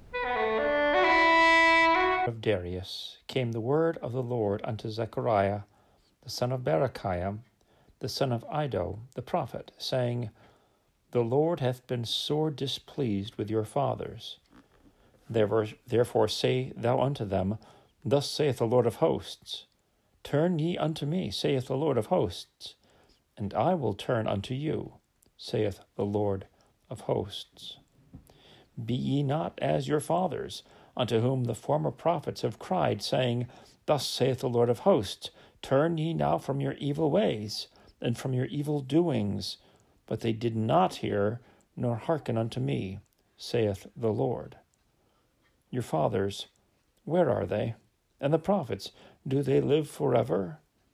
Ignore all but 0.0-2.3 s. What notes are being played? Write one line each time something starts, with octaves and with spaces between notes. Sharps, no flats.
B4
B3
A3
D4
F#4
E4
F#4